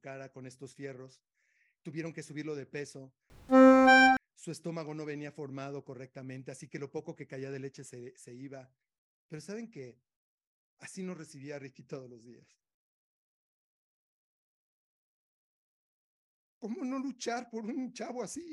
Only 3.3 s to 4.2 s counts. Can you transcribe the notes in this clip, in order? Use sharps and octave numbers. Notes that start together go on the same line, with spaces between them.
C4
G5